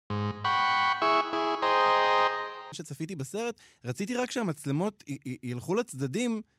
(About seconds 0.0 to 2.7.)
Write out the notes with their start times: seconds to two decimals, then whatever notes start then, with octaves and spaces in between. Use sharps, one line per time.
0.10 G#2
0.45 F#5 G5 B5 C#6
1.02 E4 G#4 E5 C#6
1.33 E4 G#4
1.62 G#4 C5 D#5 G5 A#5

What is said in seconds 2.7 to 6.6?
שצפיתי בסרט, רציתי רק שהמצלמות י- י- ילכו לצדדים,